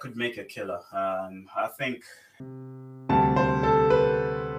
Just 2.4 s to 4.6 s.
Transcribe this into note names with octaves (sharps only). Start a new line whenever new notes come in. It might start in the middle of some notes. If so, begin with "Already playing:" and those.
Already playing: C3
D2 C3 G3 A5
C5
A4
B4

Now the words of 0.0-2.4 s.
could make a killer. Um, I think